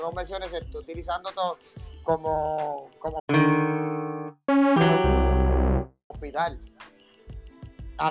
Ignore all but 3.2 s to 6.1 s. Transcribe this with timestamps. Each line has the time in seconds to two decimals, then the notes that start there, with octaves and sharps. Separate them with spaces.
3.29 D3 D#3
4.48 C#4
4.76 E3 F#3 G4
5.04 C2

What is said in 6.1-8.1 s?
hospital. A